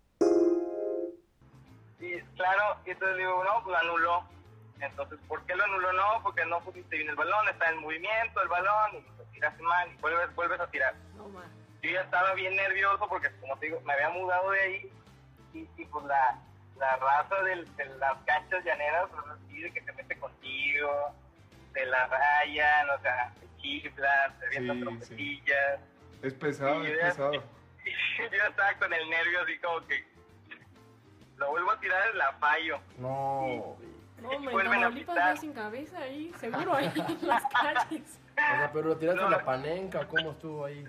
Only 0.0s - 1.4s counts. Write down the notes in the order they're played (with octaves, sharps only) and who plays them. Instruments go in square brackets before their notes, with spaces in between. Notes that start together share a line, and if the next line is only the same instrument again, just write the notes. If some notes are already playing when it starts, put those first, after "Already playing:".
[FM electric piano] E4 F4 G4 G#4 C5 D#5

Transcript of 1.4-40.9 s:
y claro, y entonces le digo, no, pues lo anuló. Entonces, ¿por qué lo anuló? No, porque no pusiste bien el balón, está en movimiento el balón y lo tiraste mal y vuelves, vuelves a tirar No, yo ya estaba bien nervioso porque, como te digo, me había mudado de ahí y, y pues la, la raza del- de las canchas llaneras, pues así de que se mete contigo, te la rayan, o sea, te chiflan, te avientan Sí, trompetillas. Es pesado, Y es yo ya- pesado. Yo estaba con el nervio así como que lo vuelvo a tirar en la fallo. No. No, hombre, vuelven a pitar. va sin cabeza ahí, seguro ahí en las calles. O sea, pero tiraste No. la panenca, ¿o ¿cómo estuvo ahí?